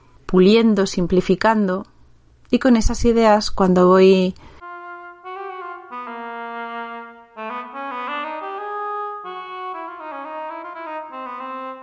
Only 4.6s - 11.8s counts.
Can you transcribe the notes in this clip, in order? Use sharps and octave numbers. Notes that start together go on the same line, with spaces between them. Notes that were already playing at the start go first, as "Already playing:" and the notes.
Already playing: F4
F#4
G4
F#4
F4
B3
A#3
A3
B3
C#4
B3
D4
D#4
G4
G#4
F#4
E4
F4
D#4
C#4
D#4
E4
F4
E4
D#4
C4
B3
C4